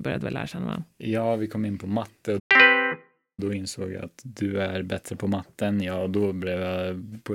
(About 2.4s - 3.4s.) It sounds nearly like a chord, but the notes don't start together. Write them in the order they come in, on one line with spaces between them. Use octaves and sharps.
G4 C4 B4